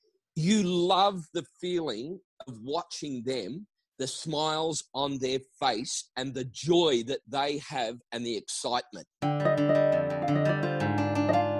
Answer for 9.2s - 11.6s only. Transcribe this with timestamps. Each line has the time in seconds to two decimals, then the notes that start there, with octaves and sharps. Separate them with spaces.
9.22 D3 G5
9.40 G3
9.45 D#5
9.57 D3
9.69 D#5
9.75 G3
9.92 F2
10.10 F2
10.22 F5
10.28 D3
10.35 D#5
10.45 G3 D5
10.63 F4 C5
10.80 G#2
10.98 D4
11.15 D4
11.29 D#5
11.33 F4 F5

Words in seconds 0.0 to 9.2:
You love the feeling of watching them the smiles on their face and the joy that they have and the excitement.